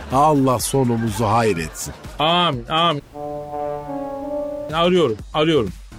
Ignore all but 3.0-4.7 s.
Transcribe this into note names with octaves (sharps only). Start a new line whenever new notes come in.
D3
D3
C#4
D4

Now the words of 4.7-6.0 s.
arıyorum arıyorum